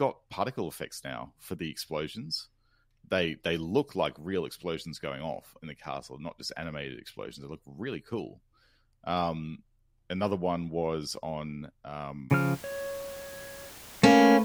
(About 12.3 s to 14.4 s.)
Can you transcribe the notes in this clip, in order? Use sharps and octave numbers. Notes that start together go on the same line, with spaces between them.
C#3 F3 F6
C#5
A3 A#3 C#4 B4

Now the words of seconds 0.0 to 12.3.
got particle effects now for the explosions. They they look like real explosions going off in the castle, not just animated explosions. They look really cool. Um, another one was on um,